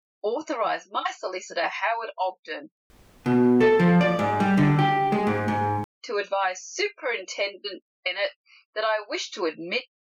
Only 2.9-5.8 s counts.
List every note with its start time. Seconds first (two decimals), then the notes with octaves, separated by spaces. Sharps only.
3.26 B2
3.60 A4
3.79 F3
4.01 D5
4.19 G#2
4.40 G3
4.57 D3
4.79 G4
5.12 G#3
5.27 G#2
5.48 G#2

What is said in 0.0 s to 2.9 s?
authorise my solicitor Howard Ogden